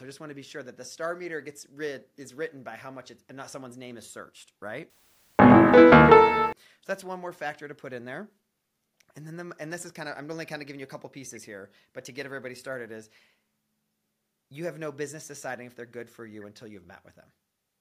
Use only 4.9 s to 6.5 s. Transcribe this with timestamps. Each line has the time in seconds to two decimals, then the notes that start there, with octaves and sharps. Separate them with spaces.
5.39 G#1 B2
5.51 G#1 E4
5.74 B3 E4
5.92 D#2
6.09 A4 A#4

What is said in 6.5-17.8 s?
So that's one more factor to put in there. And then the, and this is kind of I'm only kind of giving you a couple pieces here, but to get everybody started is you have no business deciding if they're good for you until you've met with them.